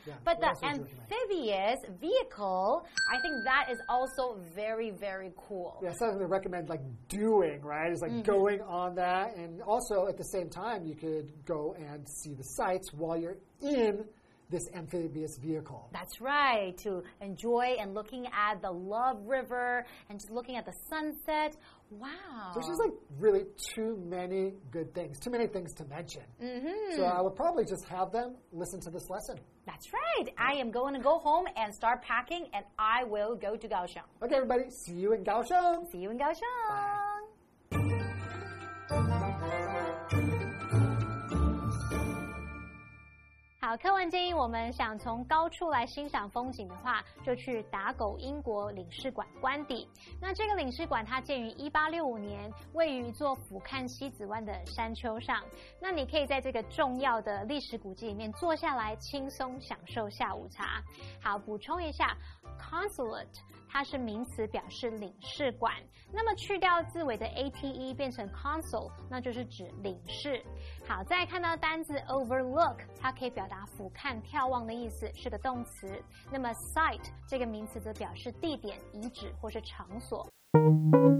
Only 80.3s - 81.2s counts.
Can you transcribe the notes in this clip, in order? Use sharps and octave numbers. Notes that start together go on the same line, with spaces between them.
D#3 A#4
C#4 B4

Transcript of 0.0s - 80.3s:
Yeah, but the else would you recommend? amphibious vehicle, I think that is also very, very cool. Yeah, something to recommend like doing, right? Is like Mm-hmm. going on that. And also at the same time, you could go and see the sights while you're in this amphibious vehicle. That's right, to enjoy and looking at the Love River and just looking at the sunset. Wow. There's just like really too many good things, too many things to mention. Mm-hmm. So I would probably just have them listen to this lesson. That's right. I am going to go home and start packing, and I will go to Kaohsiung. Okay, everybody, see you in Kaohsiung. See you in Kaohsiung. 好，课文建议我们想从高处来欣赏风景的话，就去打狗英国领事馆官邸。那这个领事馆它建于一八六五年，位于一座俯瞰西子湾的山丘上。那你可以在这个重要的历史古迹里面坐下来，轻松享受下午茶。好，补充一下，consulate 它是名词，表示领事馆。那么去掉字尾的 ate 变成 consul，那就是指领事。好，再看到单字 overlook，它可以表达俯瞰、眺望的意思，是个动词。那么 site 这个名词则表示地点、遗址或是场所。